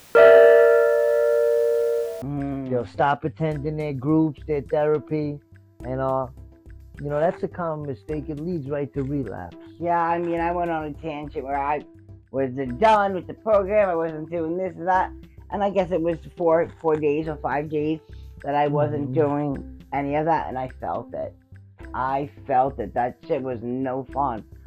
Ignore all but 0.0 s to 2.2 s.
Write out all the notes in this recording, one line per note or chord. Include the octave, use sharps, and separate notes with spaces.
A#4 D5 E5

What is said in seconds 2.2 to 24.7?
Mm. They'll stop attending their groups, their therapy, and uh, you know that's a common mistake. It leads right to relapse. Yeah, I mean, I went on a tangent where I wasn't done with the program. I wasn't doing this and that, and I guess it was four four days or five days that I wasn't Mhm. doing any of that, and I felt it. I felt it. That shit was no fun,